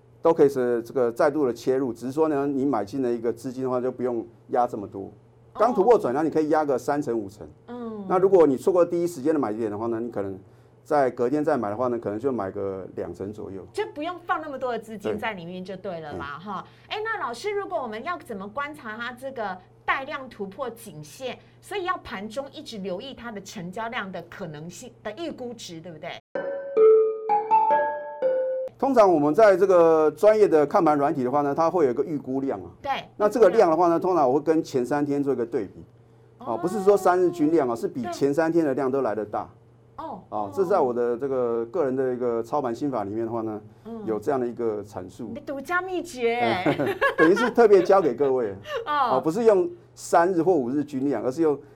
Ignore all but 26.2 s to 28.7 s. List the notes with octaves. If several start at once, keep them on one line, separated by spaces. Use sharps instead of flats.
C#5
A4
G#5
A5
D5
C5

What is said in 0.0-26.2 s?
都可以是这个再度的切入，只是说呢，你买进的一个资金的话就不用压这么多。刚突破转强，你可以压个三成五成。嗯，那如果你错过第一时间的买点的话呢，你可能在隔天再买的话呢，可能就买个两成左右。就不用放那么多的资金在里面就对了啦，哈。哎，那老师，如果我们要怎么观察它这个带量突破颈线，所以要盘中一直留意它的成交量的可能性的预估值，对不对？